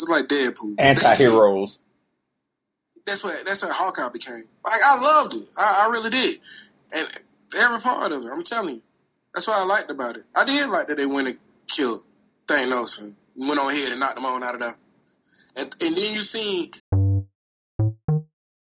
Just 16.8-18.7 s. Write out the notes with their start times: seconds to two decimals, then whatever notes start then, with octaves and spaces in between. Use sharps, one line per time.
16.92 G2
17.79 A2
18.08 D#3